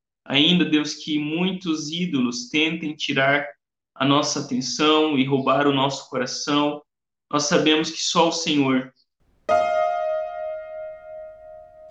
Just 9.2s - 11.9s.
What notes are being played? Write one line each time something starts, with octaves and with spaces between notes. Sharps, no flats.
D#5 F5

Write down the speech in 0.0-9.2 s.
ainda, Deus, que muitos ídolos tentem tirar a nossa atenção e roubar o nosso coração, nós sabemos que só o Senhor